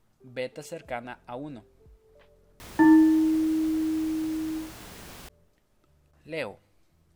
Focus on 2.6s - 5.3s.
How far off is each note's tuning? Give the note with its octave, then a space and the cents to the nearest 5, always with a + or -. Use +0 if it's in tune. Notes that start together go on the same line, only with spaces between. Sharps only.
D#4 +25